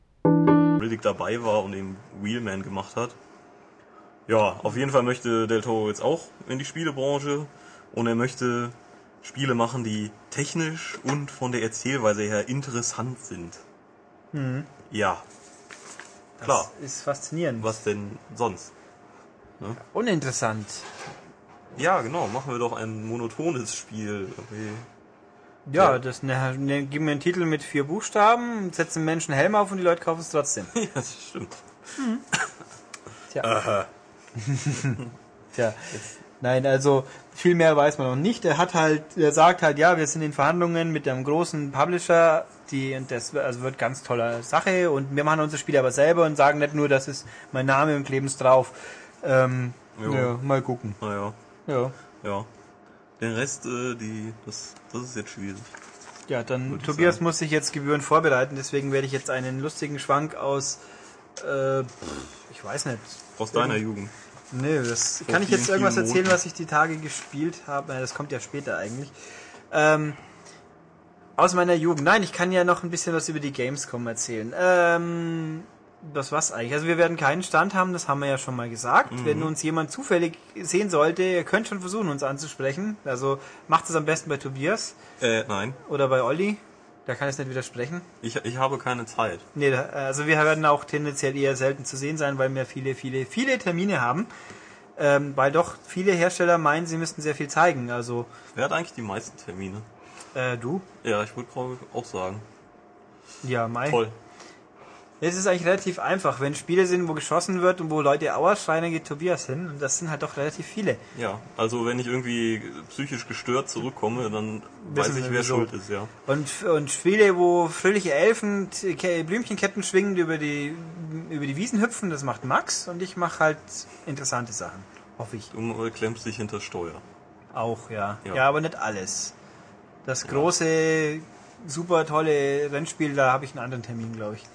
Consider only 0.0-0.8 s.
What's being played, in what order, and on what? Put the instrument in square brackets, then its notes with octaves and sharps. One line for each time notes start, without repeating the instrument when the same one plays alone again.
[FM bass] E3 [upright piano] D4
[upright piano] D4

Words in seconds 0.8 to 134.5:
Riddick dabei war und eben Wheelman gemacht hat. Ja, auf jeden Fall möchte Del Toro jetzt auch in die Spielebranche und er möchte Spiele machen, die technisch und von der Erzählweise her interessant sind. Ja, Das Klar. ist faszinierend. was denn sonst? Uninteressant. Ja, genau, machen wir doch ein monotones Spiel. Okay. Ja, Ja. das ne, ne, gib mir einen Titel mit vier Buchstaben, setzen Menschen Helm auf und die Leute kaufen es trotzdem. ja, das stimmt. Tja. Aha. Tja, nein, also viel mehr weiß man noch nicht. Er hat halt, er sagt halt, ja, wir sind in Verhandlungen mit einem großen Publisher, die und das wird- also wird ganz tolle Sache und wir machen unser Spiel aber selber und sagen nicht nur, das ist mein Name und kleben es drauf. Ähm, ja, mal gucken. Naja, Ja. ja. Den Rest, äh, die, das, das ist jetzt schwierig. Ja, dann Tobias sagen. muss sich jetzt gebührend vorbereiten, deswegen werde ich jetzt einen lustigen Schwank aus äh, ich weiß nicht. Aus deiner Jugend. Nee, das Vor kann ich jetzt irgendwas erzählen, was ich die Tage gespielt habe. Das kommt ja später eigentlich. Ähm, aus meiner Jugend. Nein, ich kann ja noch ein bisschen was über die Gamescom erzählen. Ähm, das was eigentlich. Also wir werden keinen Stand haben, das haben wir ja schon mal gesagt. Mhm. Wenn uns jemand zufällig sehen sollte, ihr könnt schon versuchen, uns anzusprechen. Also macht es am besten bei Tobias Äh, nein. oder bei Olli. Da kann ich nicht widersprechen. Ich, ich habe keine Zeit. Nee, also wir werden auch tendenziell eher selten zu sehen sein, weil wir viele, viele, viele Termine haben. Ähm, weil doch viele Hersteller meinen, sie müssten sehr viel zeigen. Also Wer hat eigentlich die meisten Termine? äh, du? Ja, ich würde auch sagen. Ja, Mai. Toll. Es ist eigentlich relativ einfach. Wenn Spiele sind, wo geschossen wird und wo Leute Aua schreien, dann geht Tobias hin. Und das sind halt doch relativ viele. Ja, also wenn ich irgendwie psychisch gestört zurückkomme, dann Wissen weiß ich, wer schuld ist, ja. Und, und Spiele, wo fröhliche Elfen Blümchenketten schwingend über die, über die Wiesen hüpfen, das macht Max. Und ich mache halt interessante Sachen. Hoffe ich. Du klemmst dich hinter Steuer. Auch, ja. ja. Ja. aber nicht alles. Das große, super tolle Rennspiel, da habe ich einen anderen Termin, glaube ich.